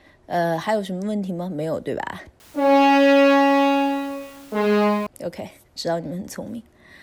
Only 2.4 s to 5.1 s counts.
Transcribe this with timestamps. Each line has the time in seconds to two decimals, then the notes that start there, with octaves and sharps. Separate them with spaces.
2.57 C#4
4.53 G#3